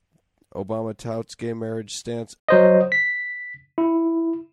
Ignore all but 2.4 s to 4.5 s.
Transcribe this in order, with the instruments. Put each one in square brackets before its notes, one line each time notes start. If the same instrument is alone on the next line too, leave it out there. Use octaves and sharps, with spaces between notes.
[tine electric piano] F#3 C5 D#5
B6
E4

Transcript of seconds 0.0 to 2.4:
Obama touts gay marriage stance.